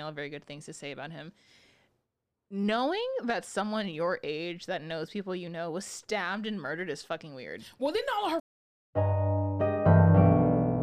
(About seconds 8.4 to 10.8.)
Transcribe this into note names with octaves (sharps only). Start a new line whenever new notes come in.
G2 B4 D#5 G#5 A#5
G#3 G4 G#4 D#5
G2 E3 A3 A#3 B5 G6
B1 F#3 G3 B3 D7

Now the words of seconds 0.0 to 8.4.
all have very good things to say about him knowing that someone your age that knows people you know was stabbed and murdered is fucking weird. Well, didn't all of her